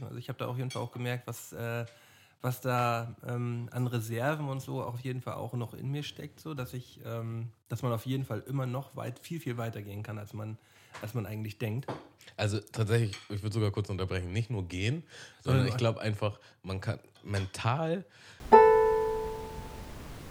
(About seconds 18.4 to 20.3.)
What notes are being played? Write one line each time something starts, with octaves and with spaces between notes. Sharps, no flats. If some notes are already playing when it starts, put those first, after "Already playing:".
A4 B4